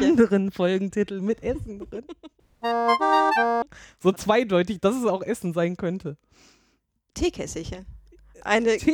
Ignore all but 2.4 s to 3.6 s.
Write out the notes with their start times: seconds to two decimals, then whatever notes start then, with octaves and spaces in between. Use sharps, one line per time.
2.63 A#3 A#5
2.88 C6
3.00 D#4 G4
3.12 A#5
3.31 A5
3.36 A#3 G5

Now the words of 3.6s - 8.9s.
So zweideutig, dass es auch Essen sein könnte. Teekesselchen. Eine Teekesselchen.